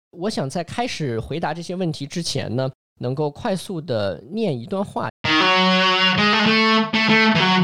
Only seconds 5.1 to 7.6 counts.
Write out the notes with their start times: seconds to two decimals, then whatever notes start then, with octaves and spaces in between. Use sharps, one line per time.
5.25 D#3
5.40 F#3
6.18 G#3
6.33 A3
6.39 G#3
6.46 A3
6.94 A3
7.09 A3
7.35 E3
7.40 F#3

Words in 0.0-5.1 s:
我想在开始回答这些问题之前呢，能够快速的念一段话。